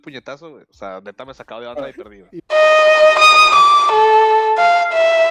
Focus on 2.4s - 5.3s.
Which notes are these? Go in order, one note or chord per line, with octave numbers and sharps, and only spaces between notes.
D#5
D#6
D6
A4
F5
E5